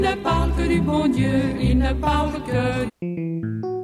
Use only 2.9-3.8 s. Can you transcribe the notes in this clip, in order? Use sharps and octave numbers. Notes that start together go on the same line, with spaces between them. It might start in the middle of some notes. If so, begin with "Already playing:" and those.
F3
E3
A2
F#4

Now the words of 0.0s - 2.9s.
ne parle que du bon Dieu, il ne parle que